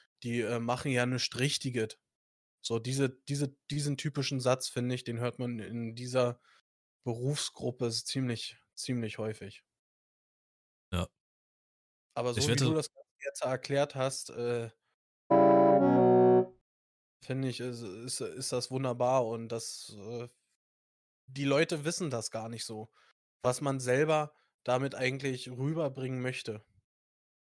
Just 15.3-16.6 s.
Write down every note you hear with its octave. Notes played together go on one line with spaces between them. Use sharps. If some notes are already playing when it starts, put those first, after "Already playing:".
Already playing: C#3 G3 E4
B2 F#3 C#4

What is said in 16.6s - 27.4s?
finde ich, ist ist ist das wunderbar und das, äh die Leute wissen das gar nicht so, was man selber damit eigentlich rüberbringen möchte.